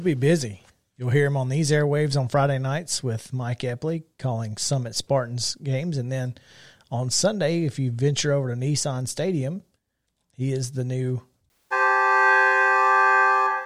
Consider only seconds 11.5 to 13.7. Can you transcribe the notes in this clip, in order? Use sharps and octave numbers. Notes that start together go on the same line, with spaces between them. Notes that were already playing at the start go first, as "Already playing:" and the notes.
G4 C5 G#5 A5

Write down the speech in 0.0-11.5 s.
be busy you'll hear him on these airwaves on friday nights with mike epley calling summit spartans games and then on sunday if you venture over to nissan stadium he is the new